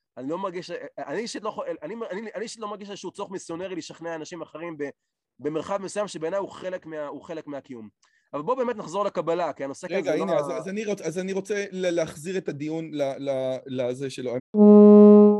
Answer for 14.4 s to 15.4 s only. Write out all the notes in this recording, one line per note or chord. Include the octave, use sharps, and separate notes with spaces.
G#3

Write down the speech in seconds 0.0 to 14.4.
אני לא מרגיש, אני אישית לא, אני, אני, אני אישית לא מרגיש איזשהו צורך מיסיונרי לשכנע אנשים אחרים ב, במרחב מסוים שבעיניי הוא חלק, מה, הוא חלק מהקיום. אבל בואו באמת נחזור לקבלה, כי הנושא רגע, כזה הנה, לא... רגע, אז, אז, אני רוצ, אז אני רוצה להחזיר את הדיון לזה שלו.